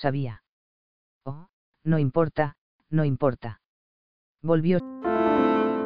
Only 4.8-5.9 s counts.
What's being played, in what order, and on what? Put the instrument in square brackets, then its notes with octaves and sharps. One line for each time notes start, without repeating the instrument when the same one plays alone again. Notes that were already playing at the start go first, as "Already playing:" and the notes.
Already playing: [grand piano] C4
[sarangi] A3 [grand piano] F4
[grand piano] E4
D4
C4 E4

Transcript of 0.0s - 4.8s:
sabía. Oh, no importa, no importa. Volvió